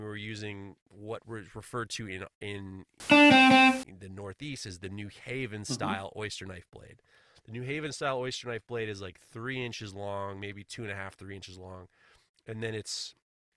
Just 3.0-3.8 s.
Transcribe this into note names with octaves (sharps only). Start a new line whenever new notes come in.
D4
C4
C4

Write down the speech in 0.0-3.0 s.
we were using what was referred to in in,